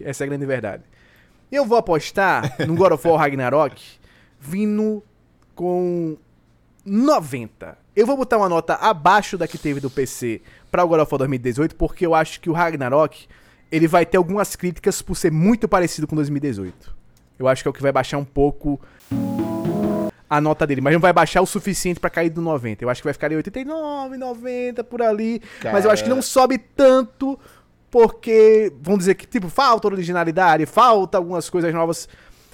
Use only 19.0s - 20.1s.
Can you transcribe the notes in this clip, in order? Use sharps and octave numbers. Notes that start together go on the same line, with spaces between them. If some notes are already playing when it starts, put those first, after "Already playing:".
A#2 G3 A#3 C#4
E4
E3 G#3 F4
E4